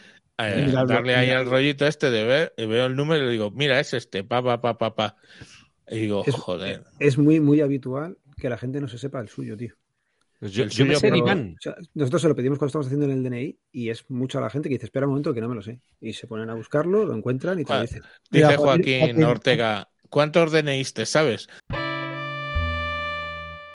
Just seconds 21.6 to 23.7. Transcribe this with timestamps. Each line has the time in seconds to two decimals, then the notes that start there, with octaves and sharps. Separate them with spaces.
21.70 C#3 E4 D5
22.12 D5
22.55 E2